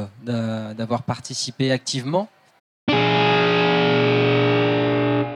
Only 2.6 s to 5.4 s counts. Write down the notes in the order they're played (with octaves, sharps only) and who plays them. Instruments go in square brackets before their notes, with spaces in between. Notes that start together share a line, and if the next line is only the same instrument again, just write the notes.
[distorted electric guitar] D4 G#4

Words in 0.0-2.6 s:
d'avoir participé activement.